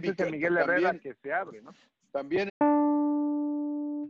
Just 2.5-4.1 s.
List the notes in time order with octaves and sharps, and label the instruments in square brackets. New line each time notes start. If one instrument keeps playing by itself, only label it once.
[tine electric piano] D4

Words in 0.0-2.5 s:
es Miguel Herrera que se abre, ¿no? También